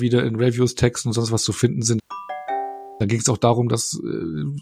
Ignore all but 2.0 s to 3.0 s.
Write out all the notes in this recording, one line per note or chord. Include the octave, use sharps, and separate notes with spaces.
B5 D6
D5 F#5
C#4 G4 A#4 C#5 E5 G5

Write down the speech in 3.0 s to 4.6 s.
Dann ging es auch darum, dass äh,